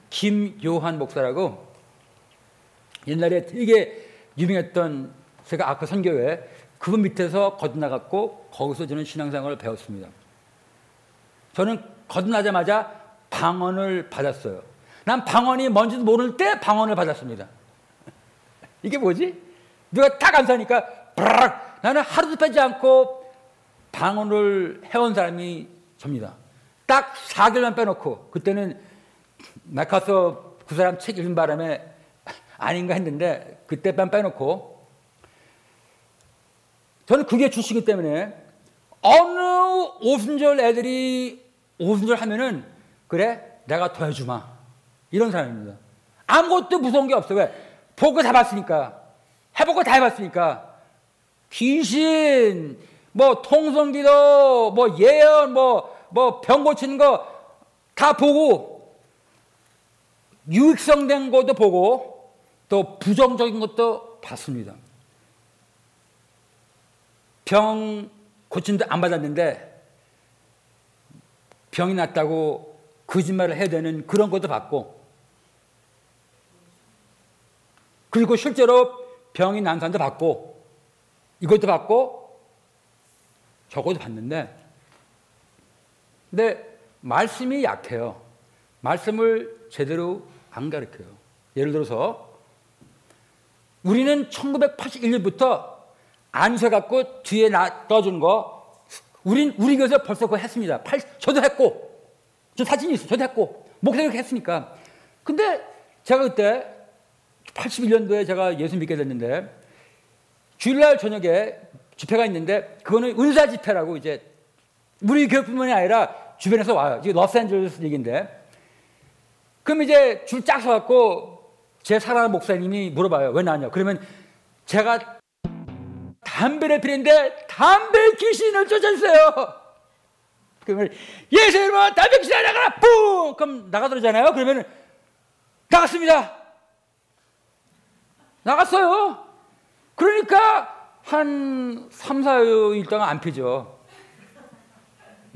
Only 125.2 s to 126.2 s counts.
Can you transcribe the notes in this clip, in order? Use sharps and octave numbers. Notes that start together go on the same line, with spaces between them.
E3 A3 B3 C4
F#2 B2 D3 C4